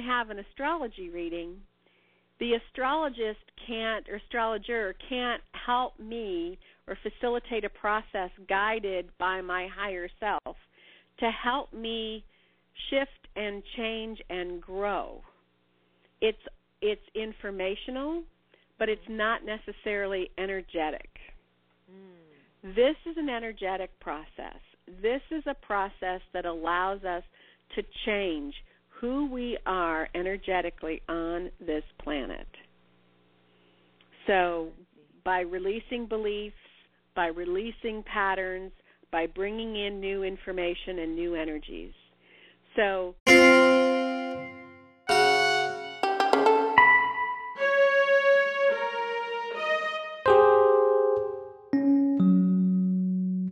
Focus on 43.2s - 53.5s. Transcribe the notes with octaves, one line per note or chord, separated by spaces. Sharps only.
C4 F4
C#3 F#4 F#5
G4
G4
C#3
A4
B5
C#5
A#4
D#5
G4 G#4 C5
C#4
F#3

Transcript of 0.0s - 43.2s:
have an astrology reading, the astrologist can't or astrologer can't help me or facilitate a process guided by my higher self to help me shift and change and grow. It's it's informational, but it's not necessarily energetic. Mm. This is an energetic process. This is a process that allows us to change who we are energetically on this planet. So, by releasing beliefs, by releasing patterns, by bringing in new information and new energies. So,